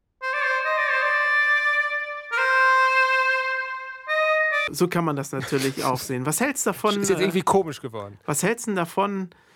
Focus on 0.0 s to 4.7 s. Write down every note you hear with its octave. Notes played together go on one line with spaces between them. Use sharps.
C5
D5
C5
D#5
D5
C5
D5
A#4
C5
D#5
D5